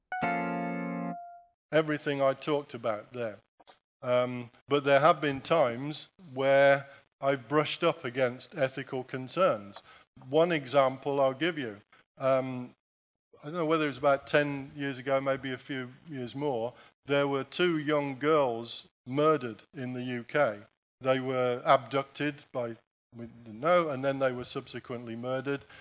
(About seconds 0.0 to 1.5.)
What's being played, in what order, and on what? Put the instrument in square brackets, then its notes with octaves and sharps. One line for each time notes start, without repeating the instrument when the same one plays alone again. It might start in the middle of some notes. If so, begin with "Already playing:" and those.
[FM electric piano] F#5
[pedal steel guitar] F3 A#3 C#4 F4 A4 [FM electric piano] F5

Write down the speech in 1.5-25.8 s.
everything I talked about there. Um, but there have been times where I've brushed up against ethical concerns. One example I'll give you. Um, I don't know whether it was about 10 years ago, maybe a few years more, there were two young girls murdered in the UK. They were abducted by, we didn't know, and then they were subsequently murdered,